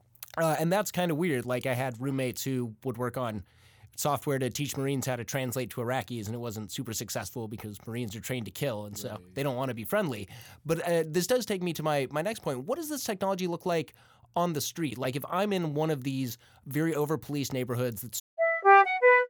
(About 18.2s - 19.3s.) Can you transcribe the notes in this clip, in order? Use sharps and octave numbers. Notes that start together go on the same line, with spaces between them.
E5
G4
F#5
B4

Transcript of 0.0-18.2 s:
uh, and that's kind of weird. Like I had roommates who would work on software to teach Marines how to translate to Iraqis, and it wasn't super successful because Marines are trained to kill, and so right. they don't want to be friendly. But uh, this does take me to my my next point. What does this technology look like? On the street, like if I'm in one of these very over policed neighborhoods that's